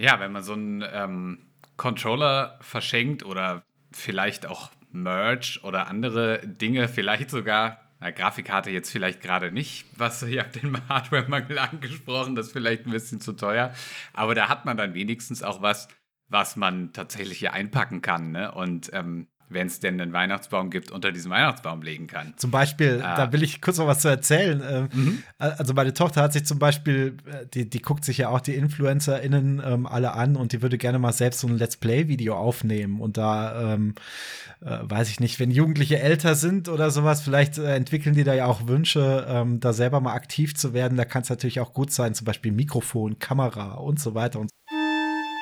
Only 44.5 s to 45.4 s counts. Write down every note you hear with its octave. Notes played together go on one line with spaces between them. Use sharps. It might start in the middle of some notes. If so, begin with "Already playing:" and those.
D#4 A5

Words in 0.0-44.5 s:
Ja, wenn man so einen ähm, Controller verschenkt oder vielleicht auch Merch oder andere Dinge, vielleicht sogar Na, Grafikkarte jetzt vielleicht gerade nicht, was ihr habt den Hardware-Mangel angesprochen, das ist vielleicht ein bisschen zu teuer. Aber da hat man dann wenigstens auch was, was man tatsächlich hier einpacken kann. Ne? Und ähm, wenn es denn einen Weihnachtsbaum gibt, unter diesem Weihnachtsbaum legen kann. Zum Beispiel, ah. da will ich kurz noch was zu erzählen. Ähm, mhm. Also meine Tochter hat sich zum Beispiel, äh, die, die guckt sich ja auch die InfluencerInnen ähm, alle an und die würde gerne mal selbst so ein Let's Play-Video aufnehmen. Und da ähm, äh, weiß ich nicht, wenn Jugendliche älter sind oder sowas, vielleicht äh, entwickeln die da ja auch Wünsche, ähm, da selber mal aktiv zu werden. Da kann es natürlich auch gut sein, zum Beispiel Mikrofon, Kamera und so weiter und